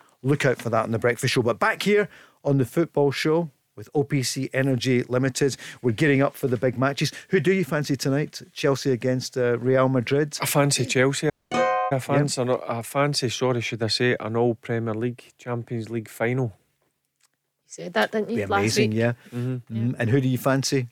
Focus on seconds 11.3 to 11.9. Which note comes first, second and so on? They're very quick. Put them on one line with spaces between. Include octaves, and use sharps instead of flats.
F#5 D#5 C5